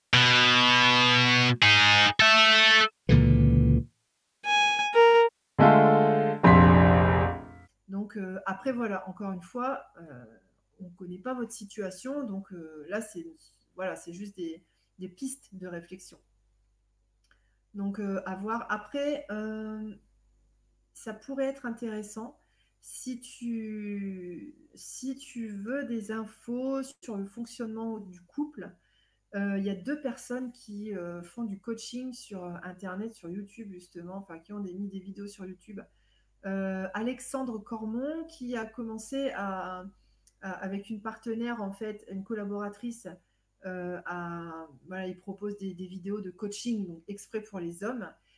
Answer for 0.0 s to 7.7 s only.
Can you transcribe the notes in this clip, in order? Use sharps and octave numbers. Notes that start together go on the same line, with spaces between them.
B2
D#4 G#4
A4 E5
C#2 A#2 D3 E3
G#5
A#4
D3 G#3 A3 F4 A4
F1 A#1 F2 C6 B6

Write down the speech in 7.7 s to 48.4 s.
Donc après, voilà, encore une fois, on ne connaît pas votre situation. Donc euh, là, c'est voilà, juste des, pistes de réflexion. Donc euh, à voir. Après, euh, ça pourrait être intéressant si tu, si tu veux des infos sur le fonctionnement du couple. Il y a deux personnes qui font du coaching sur Internet, sur YouTube justement, enfin qui ont mis des vidéos sur YouTube. Alexandre Cormon qui a commencé à, avec une partenaire, en fait, une collaboratrice, euh, voilà, il propose des, vidéos de coaching, donc exprès pour les hommes.